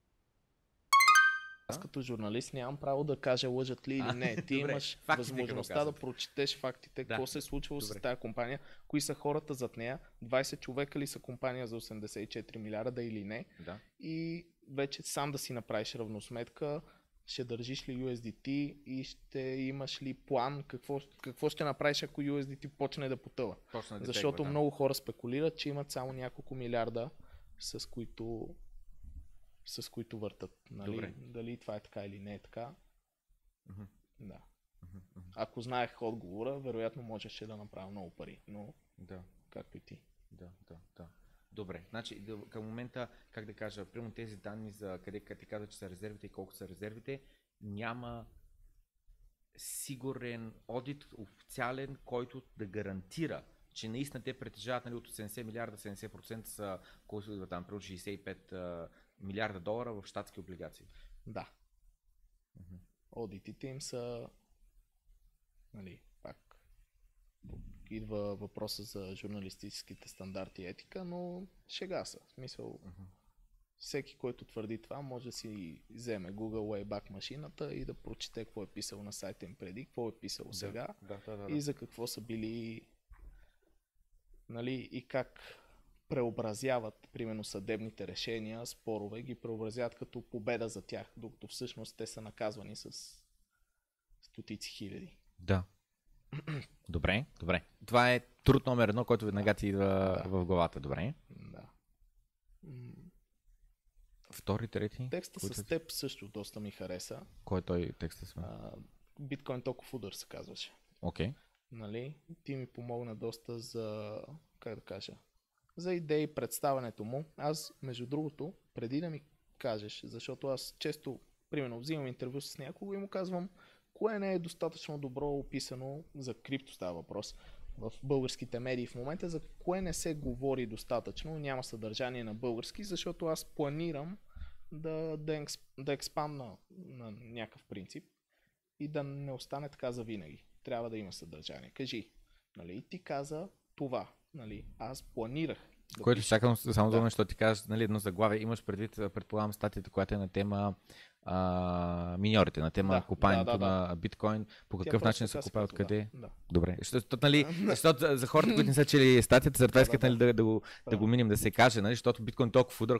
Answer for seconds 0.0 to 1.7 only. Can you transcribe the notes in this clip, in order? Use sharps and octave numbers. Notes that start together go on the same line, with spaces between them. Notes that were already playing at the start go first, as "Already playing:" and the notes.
C#6
C7
D#6
G6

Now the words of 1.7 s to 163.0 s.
Аз като журналист нямам право да кажа лъжат ли или не. Ти добре, имаш възможността да прочетеш фактите, Да. какво се е случвало Добре. с тази компания, кои са хората зад нея, 20 човека ли са компания за 84 милиарда или не. Да. И вече сам да си направиш равносметка, ще държиш ли USDT и ще имаш ли план, какво, какво ще направиш ако USDT почне да потъва. Да Защото тегва, да. много хора спекулират, че имат само няколко милиарда, с които, с които въртат. Нали? Добре. Дали това е така или не е така. Мгм. Да. Ако знаех отговора, вероятно можеше да направя много пари, но Да. както и ти. Да, да, да. Добре, значи към момента, как да кажа, примерно тези данни за къде ти казва, че са резервите и колко са резервите, няма сигурен одит официален, който да гарантира, че наистина те притежават нали, от 80 милиарда, 70% са, колко идва там, примерно 65 а, милиарда долара в щатски облигации. Да. Одитите им са нали, пак идва въпроса за журналистическите стандарти и етика, но шега са. В смисъл, всеки, който твърди това, може да си вземе Google Wayback машината и да прочете какво е писал на сайта им преди, какво е писал сега Да, да, да. и за какво са били нали, и как преобразяват, примерно, съдебните решения, спорове, ги преобразяват като победа за тях, докато всъщност те са наказвани с стотици хиляди. Да. Добре, добре. Това е труд номер едно, който веднага ти идва в главата. Добре. Да. Втори, трети. Текста с теб също доста ми хареса. Кой е той текста? А, Bitcoin Talk of Udder се казваше. Окей. Нали? Ти ми помогна доста за, как да кажа, за идеи, представянето му. Аз, между другото, преди да ми кажеш, защото аз често, примерно, взимам интервю с някого и му казвам, кое не е достатъчно добро описано за крипто става въпрос в българските медии в момента, за кое не се говори достатъчно, няма съдържание на български, защото аз планирам да, да, експ, да експандна на някакъв принцип и да не остане така за винаги. Трябва да има съдържание. Кажи, нали, ти каза това, нали, аз планирах пиша. чакам само Да. защото ти кажеш нали, едно заглавие. Имаш предвид, предполагам, статията, която е на тема а, миньорите, на тема Да, купането да, да, да. на биткоин, по Тя какъв просто начин се казва, откъде. Да. Добре, защото, нали, защото за, хората, които не са чели статията, за това искат нали, да, да, го, да го минем, да се каже, нали, защото биткоин толкова в удар,